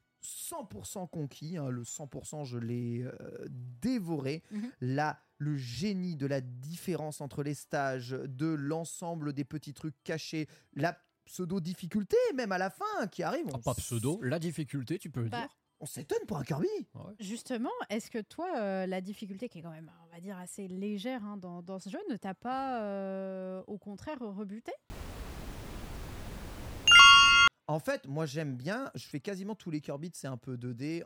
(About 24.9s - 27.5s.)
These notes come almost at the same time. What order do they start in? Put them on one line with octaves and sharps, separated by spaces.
F7 F6 C7 C#6